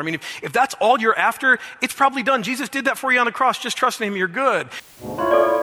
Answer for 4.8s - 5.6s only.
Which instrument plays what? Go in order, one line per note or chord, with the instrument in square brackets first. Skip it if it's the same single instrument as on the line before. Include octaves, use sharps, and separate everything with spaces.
[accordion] D2 G#2 B2
[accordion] E4 F4 C#5 [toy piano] C6
[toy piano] A4 D5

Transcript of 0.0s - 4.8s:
I mean, if, if that's all you're after, it's probably done. Jesus did that for you on the cross. Just trust in Him, you're good.